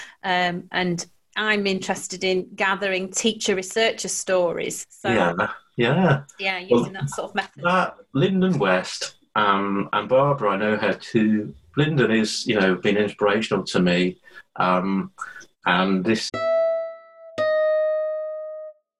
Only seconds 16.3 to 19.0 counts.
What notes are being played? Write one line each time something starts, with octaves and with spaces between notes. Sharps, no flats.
E5
D#5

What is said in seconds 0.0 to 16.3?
um, and I'm interested in gathering teacher researcher stories. So, yeah, yeah, yeah. using that sort of method. That Linden West um, and Barbara, I know her too. Linden is, you know, been inspirational to me, um, and this